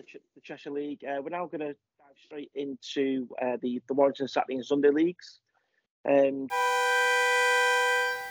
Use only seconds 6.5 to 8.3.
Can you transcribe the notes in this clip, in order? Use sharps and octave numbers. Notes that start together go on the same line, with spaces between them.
B4 G5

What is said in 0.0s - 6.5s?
Ch- the Cheshire League. Uh, we're now going to dive straight into uh, the, the Warrington Saturday and Sunday leagues. Um,